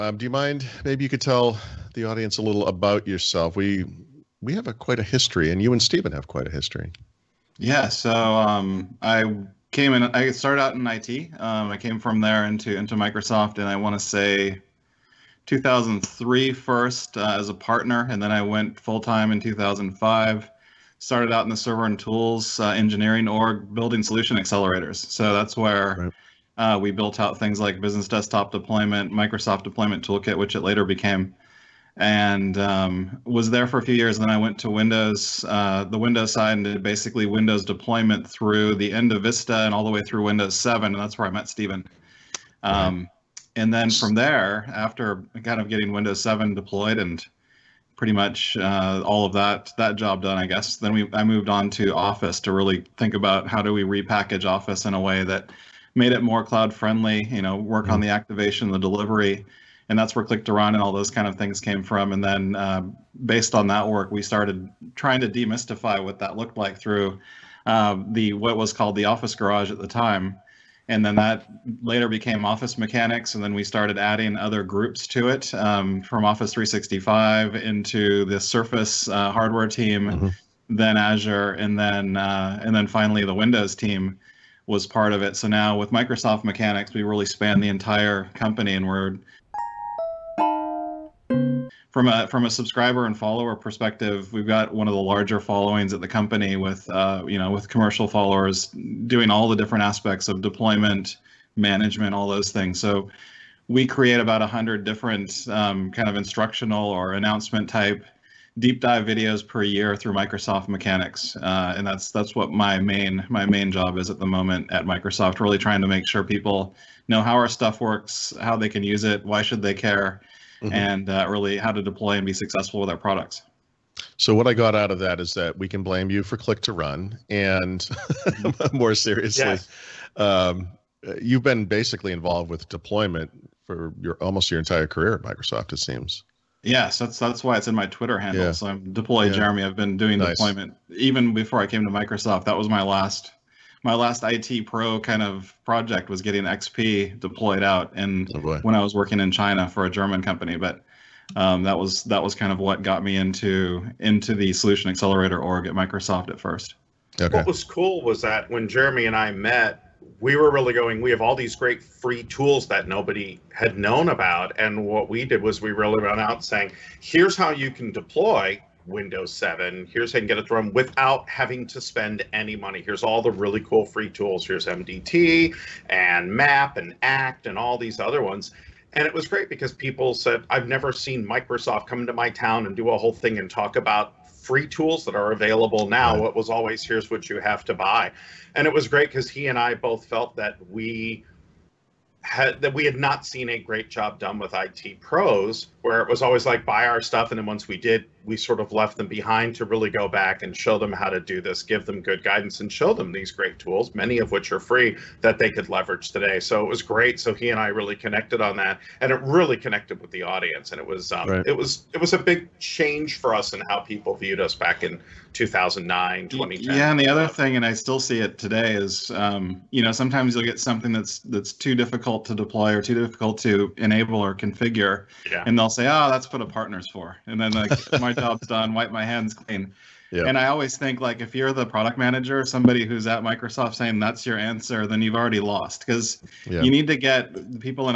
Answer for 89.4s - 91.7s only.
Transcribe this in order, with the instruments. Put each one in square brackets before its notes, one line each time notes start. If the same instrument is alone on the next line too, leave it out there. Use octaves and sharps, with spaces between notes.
[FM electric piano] G#5 A#5
E5
[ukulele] D#4 A5 B5 [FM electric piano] F5
[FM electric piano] C#3 B3 [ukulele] C5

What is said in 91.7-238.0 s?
from a from a subscriber and follower perspective, we've got one of the larger followings at the company with uh, you know with commercial followers doing all the different aspects of deployment, management, all those things. So we create about a hundred different um, kind of instructional or announcement type deep dive videos per year through Microsoft Mechanics, uh, and that's that's what my main my main job is at the moment at Microsoft. Really trying to make sure people know how our stuff works, how they can use it, why should they care, mm-hmm. and uh, really how to deploy and be successful with our products. So what I got out of that is that we can blame you for click to run, and mm-hmm. more seriously, yes. um, you've been basically involved with deployment for your almost your entire career at Microsoft. It seems. Yes, that's that's why it's in my Twitter handle. Yeah. So I'm deployed yeah. Jeremy. I've been doing nice. deployment even before I came to Microsoft. That was my last my last IT pro kind of project was getting XP deployed out and oh when I was working in China for a German company. But um, that was that was kind of what got me into into the solution accelerator org at Microsoft at first. Okay. What was cool was that when Jeremy and I met, we were really going, we have all these great free tools that nobody had known about. And what we did was we really went out saying, here's how you can deploy Windows 7. Here's how you can get it to run without having to spend any money. Here's all the really cool free tools. Here's MDT and MAP and ACT and all these other ones. And it was great because people said, I've never seen Microsoft come into my town and do a whole thing and talk about free tools that are available now. Right. It was always here's what you have to buy, and it was great because he and I both felt that we had that we had not seen a great job done with IT pros, where it was always like buy our stuff, and then once we did, we sort of left them behind to really go back and show them how to do this, give them good guidance, and show them these great tools, many of which are free that they could leverage today. So it was great. So he and I really connected on that, and it really connected with the audience, and it was um, right. it was it was a big change for us in how people viewed us back in 2009, 2010. Yeah, and the other thing, and I still see it today, is um, you know sometimes you'll get something that's that's too difficult to deploy or too difficult to enable or configure, yeah. and they'll say, "Oh, that's what a partner's for," and then like my job's done, wipe my hands clean. Yep. And I always think like if you're the product manager, or somebody who's at Microsoft saying that's your answer, then you've already lost because you need to get people in